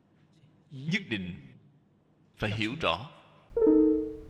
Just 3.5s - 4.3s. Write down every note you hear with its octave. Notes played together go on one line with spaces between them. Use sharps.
D#4 A4 A#4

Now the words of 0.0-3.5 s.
Nhất định phải hiểu rõ,